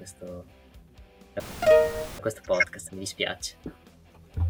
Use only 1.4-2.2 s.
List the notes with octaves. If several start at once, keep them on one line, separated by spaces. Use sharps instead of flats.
A#4 D#5 F5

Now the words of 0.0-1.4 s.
questo da